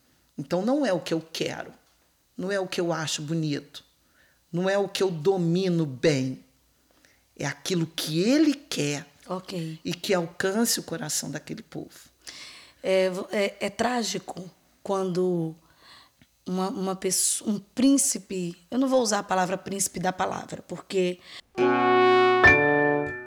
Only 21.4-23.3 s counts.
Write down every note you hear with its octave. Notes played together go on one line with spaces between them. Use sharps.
B2 C#4 F#4
D3 A6 D7